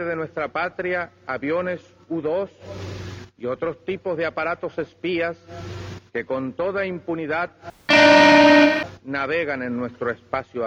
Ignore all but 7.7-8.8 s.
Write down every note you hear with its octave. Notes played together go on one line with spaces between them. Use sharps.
D4 D#4